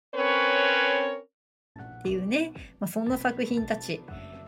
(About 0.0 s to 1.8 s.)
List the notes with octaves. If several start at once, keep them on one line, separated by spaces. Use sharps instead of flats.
C4 C#4 A#4 B4 C#5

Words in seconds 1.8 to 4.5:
っていうね、まあ、そんな作品たち。